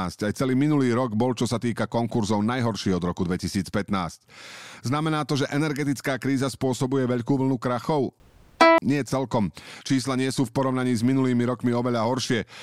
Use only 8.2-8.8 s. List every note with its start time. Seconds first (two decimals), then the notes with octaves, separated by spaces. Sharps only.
8.61 E4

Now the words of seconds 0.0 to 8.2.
Aj celý minulý rok bol, čo sa týka konkurzov, najhorší od roku 2015. Znamená to, že energetická kríza spôsobuje veľkú vlnu krachov?